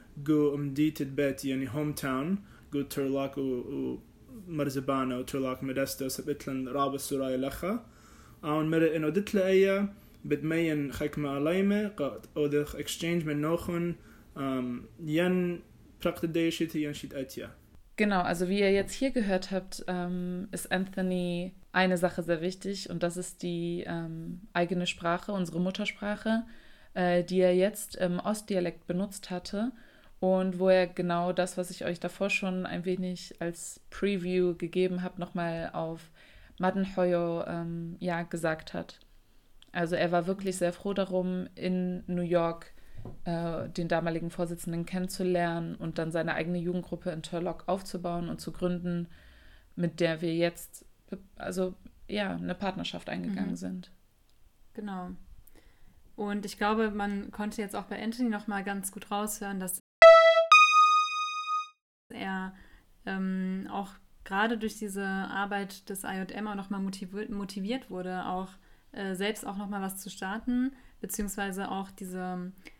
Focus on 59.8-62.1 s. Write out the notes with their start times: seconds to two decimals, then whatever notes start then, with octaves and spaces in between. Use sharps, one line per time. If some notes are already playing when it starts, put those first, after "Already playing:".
60.02 E5
60.52 D#6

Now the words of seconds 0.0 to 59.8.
جو امديت بيت يعني هوم تاون جو ترلاك و مرزبانا وترلاك مدستو سبتلن رابع سورايا لخا اون مر انو دتلا ايا بدمين خكما الايمة قد اودخ اكسشينج من نوخن ين praktisch ين شيت اتيا Genau, also wie ihr jetzt hier gehört habt, ähm, ist Anthony eine Sache sehr wichtig und das ist die ähm, eigene Sprache, unsere Muttersprache, äh, die er jetzt im Ostdialekt benutzt hatte und wo er genau das, was ich euch davor schon ein wenig als Preview gegeben habe, nochmal auf Madenhoyo ähm, ja, gesagt hat. Also er war wirklich sehr froh darum, in New York äh, den damaligen Vorsitzenden kennenzulernen und dann seine eigene Jugendgruppe in Turlock aufzubauen und zu gründen, mit der wir jetzt also ja eine Partnerschaft eingegangen mhm. sind. Genau. Und ich glaube, man konnte jetzt auch bei Anthony noch mal ganz gut raushören, dass